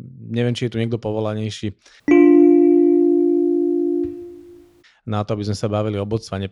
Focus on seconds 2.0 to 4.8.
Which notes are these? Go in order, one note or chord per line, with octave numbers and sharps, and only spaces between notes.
D4 F4